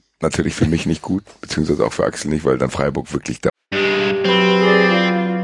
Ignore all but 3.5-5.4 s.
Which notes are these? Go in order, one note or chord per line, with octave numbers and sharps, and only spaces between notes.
G2 G#3 G4
F#3 C4 B4
G#4 D5
F4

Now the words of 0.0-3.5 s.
natürlich für mich nicht gut, beziehungsweise auch für Axel nicht, weil dann Freiburg wirklich da